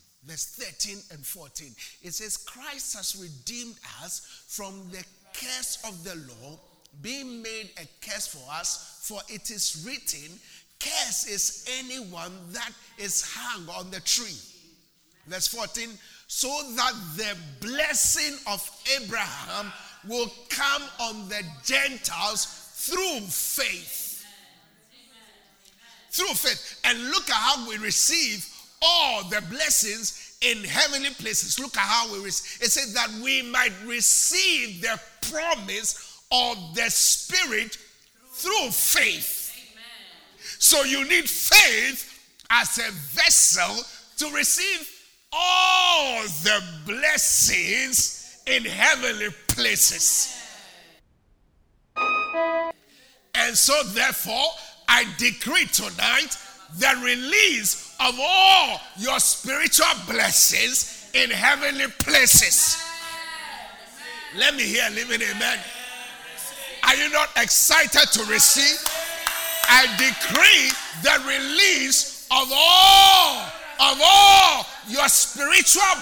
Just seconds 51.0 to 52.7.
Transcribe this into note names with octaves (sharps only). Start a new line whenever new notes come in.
D#6
E4